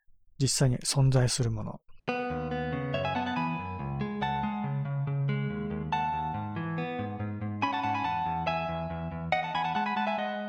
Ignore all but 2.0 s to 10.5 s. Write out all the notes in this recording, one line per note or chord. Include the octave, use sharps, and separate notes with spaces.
B3
D#2
B3
C#3
F#2 C#5 E5
E5 G#5
B3 F#5 A5
F#5 A5
E3 G#5 B5
F#2
C#2
G#3
C#2 F#5 A5
G#3
C#3
C#3
C#3
G#3
D#2
D#2
D#2 F#5 A5
D#2
G#2
E3
B3
G#2
G#2
G#2
C#4 G#5 B5
F#5 A5
G#2 F#5 A5
G#5 B5
E2 F#5 A5
E2
E2 E5 G#5
E2
E2
E2
E2 D#5 F#5
F#5 A5
E2 G#5 B5
F#5 A5
G#3 F#5 A5
G#5 B5
G#3 F#5 A5
E5 G#5
G#3 D#5 F#5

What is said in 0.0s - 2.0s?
実際に存在するもの。